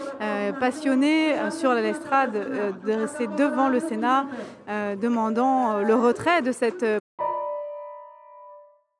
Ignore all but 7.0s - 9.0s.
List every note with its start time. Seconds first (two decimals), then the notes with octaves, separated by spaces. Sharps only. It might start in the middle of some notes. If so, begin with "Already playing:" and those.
7.19 D5 D#5 A#5 B5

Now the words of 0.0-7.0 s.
euh, passionné euh, sur l'estrade, euh, dressé devant le Sénat, euh, demandant euh, le retrait de cette euh,